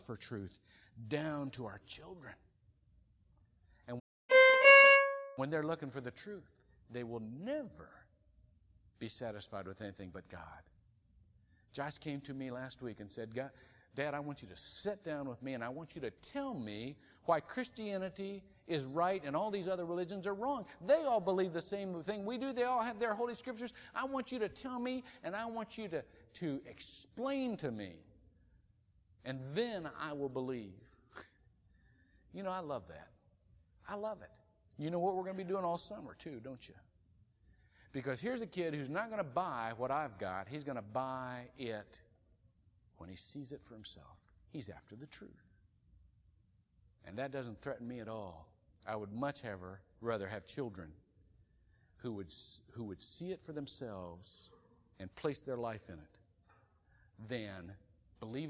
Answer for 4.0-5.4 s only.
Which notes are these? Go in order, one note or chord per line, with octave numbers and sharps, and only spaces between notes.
C5
C#5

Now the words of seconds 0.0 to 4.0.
for truth down to our children. And